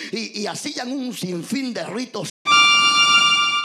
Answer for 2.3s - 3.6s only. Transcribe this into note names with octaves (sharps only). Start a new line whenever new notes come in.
D6 F6